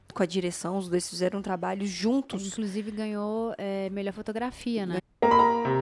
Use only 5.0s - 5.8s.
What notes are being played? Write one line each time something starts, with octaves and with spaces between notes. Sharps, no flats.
A#3 A#5
B5
A#5
C3